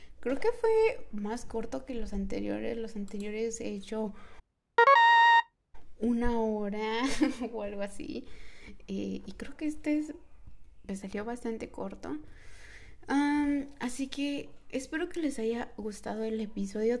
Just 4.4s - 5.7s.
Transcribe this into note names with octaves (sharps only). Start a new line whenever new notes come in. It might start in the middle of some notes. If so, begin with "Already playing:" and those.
A#4
C#5
A#5